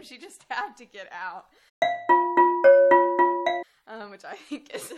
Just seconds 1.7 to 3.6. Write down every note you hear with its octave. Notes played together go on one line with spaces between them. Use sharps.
F5
F4
F4
C#5
F4
F4
F5